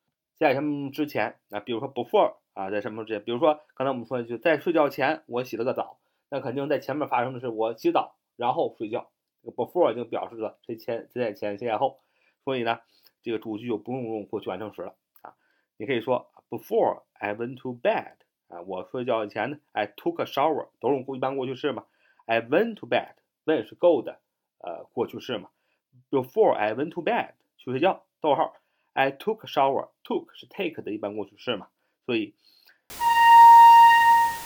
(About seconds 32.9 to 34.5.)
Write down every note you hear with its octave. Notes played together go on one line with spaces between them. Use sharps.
A#5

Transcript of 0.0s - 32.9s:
在什么之前啊，比如说 before 啊，在什么之前，比如说刚才我们说的就在睡觉前我洗了个澡，那肯定在前面发生的是我洗澡然后睡觉，这个 before 就表示了谁前谁在前谁在后，所以呢，这个主句就不用用过去完成时了，你可以说。Before I went to bed，啊，我睡觉以前呢，I took a shower，都用过一般过去式嘛。I went to bed，when 是 go 的，呃，过去式嘛。Before I went to bed，去睡觉。逗号，I took a shower，took 是 take 的一般过去式嘛。所以